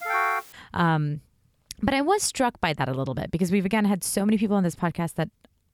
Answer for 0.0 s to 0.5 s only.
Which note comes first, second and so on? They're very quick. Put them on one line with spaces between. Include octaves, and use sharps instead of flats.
F5 A4 G5 F#4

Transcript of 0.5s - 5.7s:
Um, but I was struck by that a little bit because we've again had so many people on this podcast that